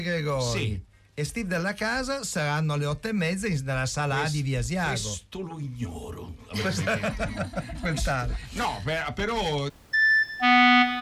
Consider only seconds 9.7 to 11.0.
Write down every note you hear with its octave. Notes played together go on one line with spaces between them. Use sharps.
A6
B3